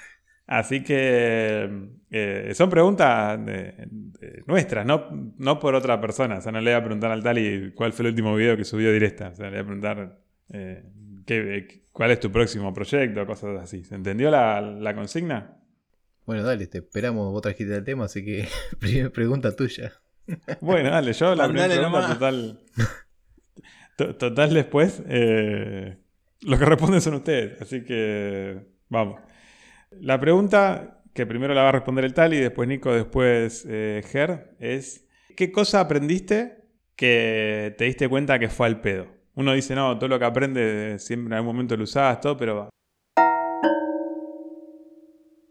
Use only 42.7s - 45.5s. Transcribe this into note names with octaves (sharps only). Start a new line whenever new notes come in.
E4 B4 E5 F#5 A#5
D#4 E4 C#5 D5